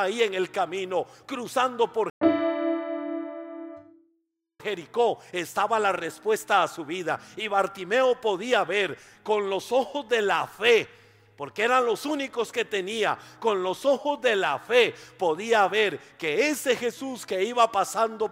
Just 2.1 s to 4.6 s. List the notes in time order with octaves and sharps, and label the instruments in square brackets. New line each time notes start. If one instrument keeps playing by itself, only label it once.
[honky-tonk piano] D4 E4